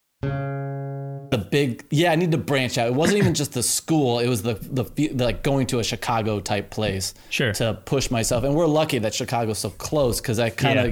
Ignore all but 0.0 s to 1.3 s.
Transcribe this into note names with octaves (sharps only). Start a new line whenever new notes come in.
C#3